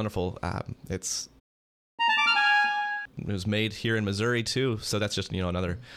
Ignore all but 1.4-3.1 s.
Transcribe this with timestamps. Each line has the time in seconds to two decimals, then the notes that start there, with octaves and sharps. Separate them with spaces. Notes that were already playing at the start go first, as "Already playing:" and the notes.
1.99 A#5
2.09 A5
2.18 D6
2.27 F6
2.36 G#5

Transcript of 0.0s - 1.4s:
wonderful. Um, it's